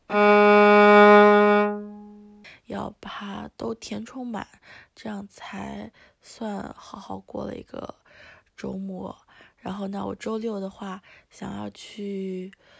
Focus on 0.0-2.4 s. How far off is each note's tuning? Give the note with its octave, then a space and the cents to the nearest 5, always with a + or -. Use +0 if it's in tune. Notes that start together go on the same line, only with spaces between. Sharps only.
G#3 -5